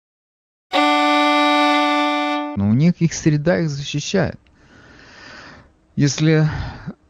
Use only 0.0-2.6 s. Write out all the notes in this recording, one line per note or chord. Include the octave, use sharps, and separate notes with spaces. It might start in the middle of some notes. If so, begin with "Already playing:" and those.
D4 F#5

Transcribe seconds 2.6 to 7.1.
Но у них их среда их защищает. Если э,